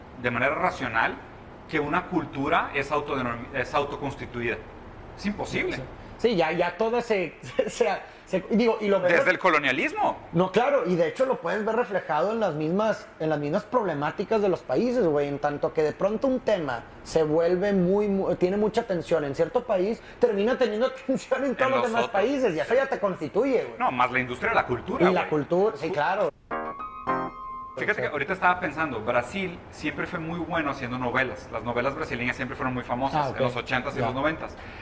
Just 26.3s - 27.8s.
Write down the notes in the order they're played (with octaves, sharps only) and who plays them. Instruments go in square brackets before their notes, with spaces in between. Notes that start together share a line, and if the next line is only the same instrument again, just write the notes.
[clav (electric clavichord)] A#3 D#4 G4 C#5 [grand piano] C6
[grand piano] C#6
D#6
[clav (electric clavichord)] C3 F3 C4 D#4 G4 [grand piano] C6